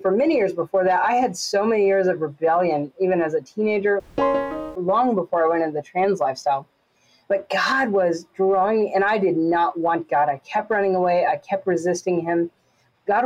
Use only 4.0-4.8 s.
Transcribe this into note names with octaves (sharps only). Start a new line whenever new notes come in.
C#4 A#4 C#5 G#5 C6
C#4
D#4